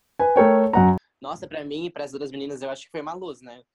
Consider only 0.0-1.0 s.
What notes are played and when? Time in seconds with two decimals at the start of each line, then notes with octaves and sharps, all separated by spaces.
0.19 B4 G#5
0.36 A3 A4 A#4 C#5 G5
0.73 F#2 F#5 A#5